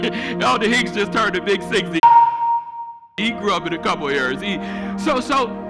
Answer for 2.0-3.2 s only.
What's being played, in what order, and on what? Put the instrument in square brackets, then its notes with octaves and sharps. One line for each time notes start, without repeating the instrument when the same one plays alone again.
[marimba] A#5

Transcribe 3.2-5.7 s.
He grew up in a couple eras. He, so, so